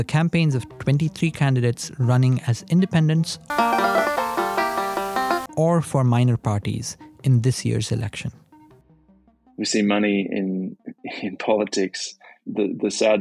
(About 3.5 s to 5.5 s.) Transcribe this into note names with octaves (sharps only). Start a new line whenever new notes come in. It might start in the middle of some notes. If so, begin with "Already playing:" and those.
Already playing: D4
A#3
G5
G3
F5
D4 E5
D5
A#3 A4 C5
G3 F4 A4
A#3 E4 G4
G3
G3
C4
F4